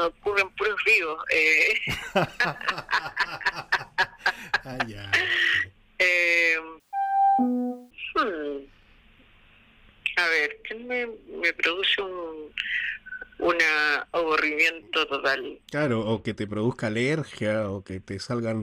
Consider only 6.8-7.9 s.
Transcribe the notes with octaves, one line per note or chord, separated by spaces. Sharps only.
G5
B3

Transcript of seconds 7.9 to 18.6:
hmm. A ver, ¿qué me, me produce un un aburrimiento total? Claro, o que te produzca alergia, o que te salgan